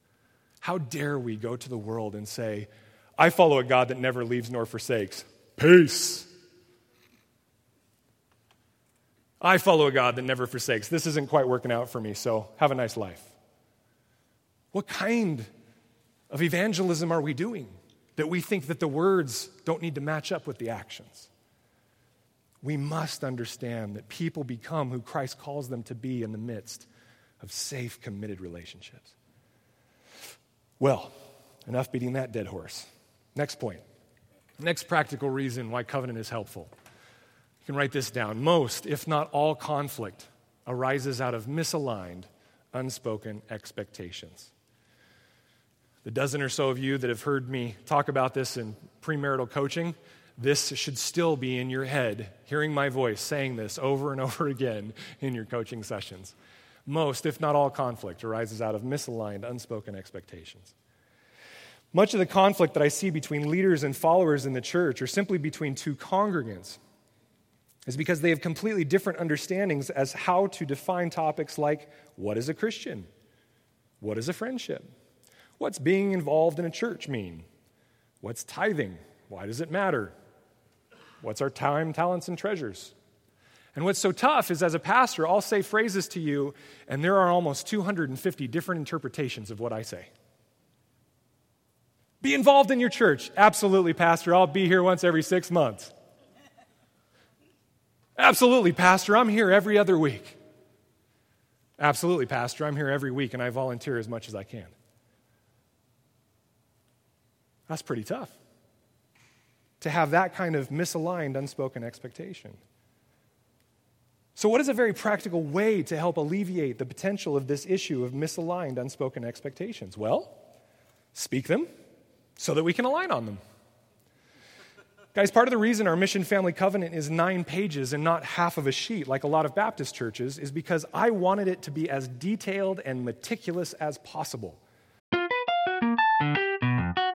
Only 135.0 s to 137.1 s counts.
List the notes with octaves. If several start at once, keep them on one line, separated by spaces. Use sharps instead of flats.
F4
B4
F5
F#4
A#3
A5
D3
G4
B2
F2
F#4